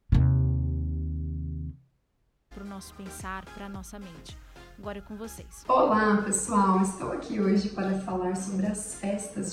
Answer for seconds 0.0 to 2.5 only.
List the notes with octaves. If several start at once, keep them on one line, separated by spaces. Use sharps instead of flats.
D#2 C3